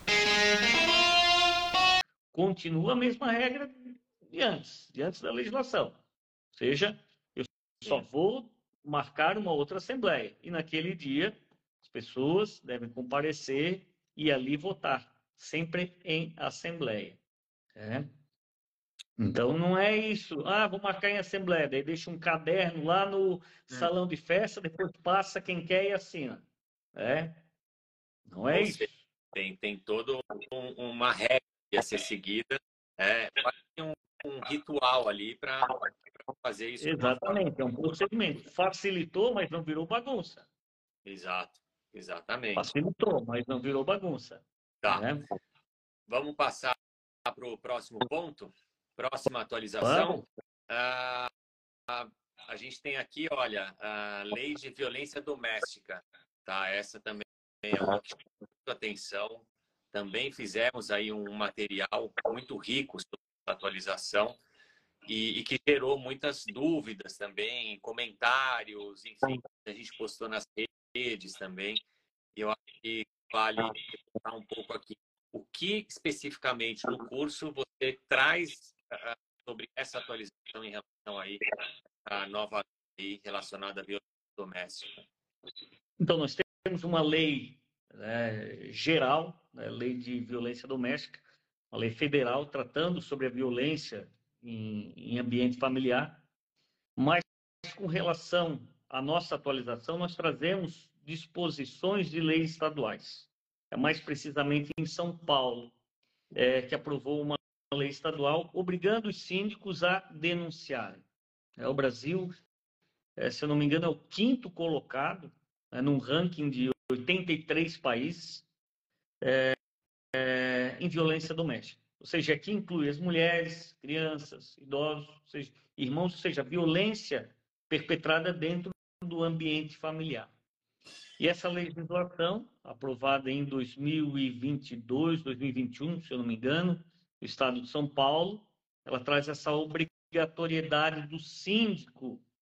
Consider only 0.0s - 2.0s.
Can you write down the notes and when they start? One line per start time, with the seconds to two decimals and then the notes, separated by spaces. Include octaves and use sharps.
0.09 G#3
0.26 G#3
0.63 A#3
0.75 E4
0.88 F4
1.75 F#4